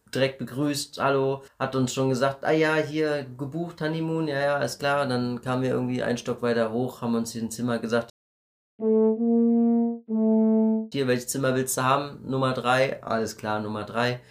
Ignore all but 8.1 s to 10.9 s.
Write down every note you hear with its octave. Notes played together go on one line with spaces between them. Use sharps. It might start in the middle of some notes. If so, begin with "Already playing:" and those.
A3
A#3
A3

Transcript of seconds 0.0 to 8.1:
direkt begrüßt, hallo, hat uns schon gesagt, ah ja, hier gebucht, Honeymoon, ja, ja, alles klar. Und dann kamen wir irgendwie einen Stock weiter hoch, haben uns hier ein Zimmer gesagt,